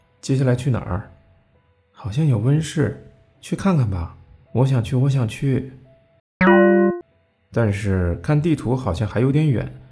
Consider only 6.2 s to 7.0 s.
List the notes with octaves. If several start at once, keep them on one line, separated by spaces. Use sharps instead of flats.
F#3
G3 F4